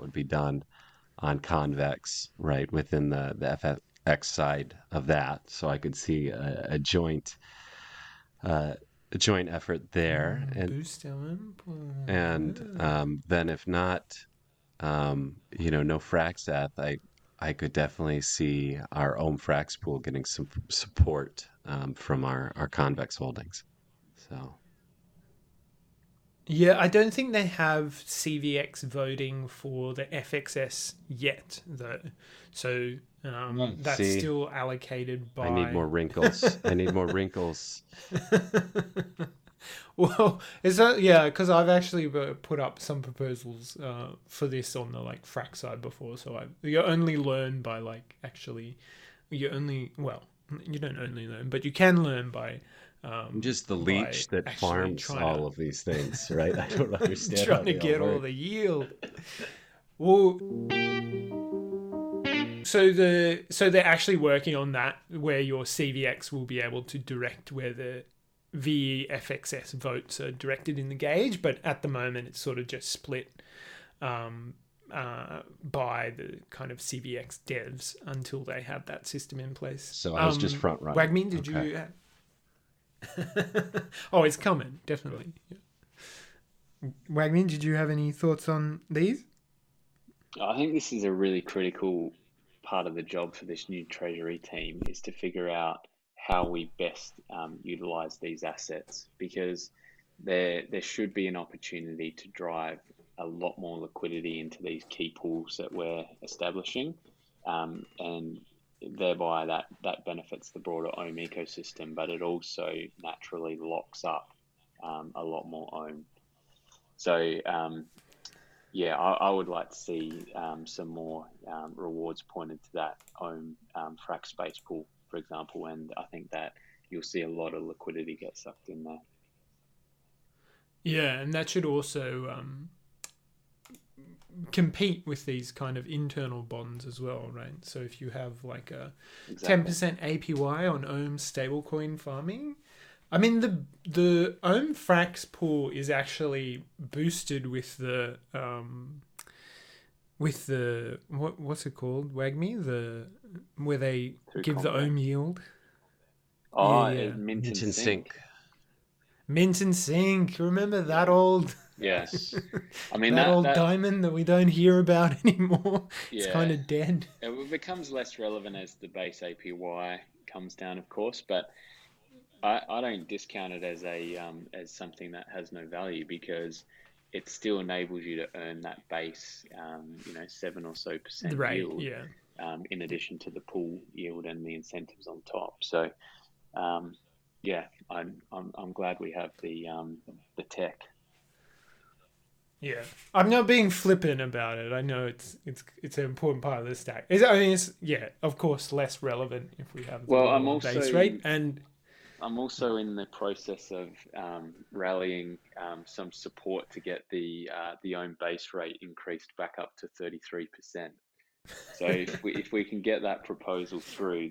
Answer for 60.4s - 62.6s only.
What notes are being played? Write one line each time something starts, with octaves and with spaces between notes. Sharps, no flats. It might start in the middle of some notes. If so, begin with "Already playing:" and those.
Already playing: G3
A#2
A#2 G4
A#2
G3
D#4
G3
G3
D#4
G3
C#4
A#2 D4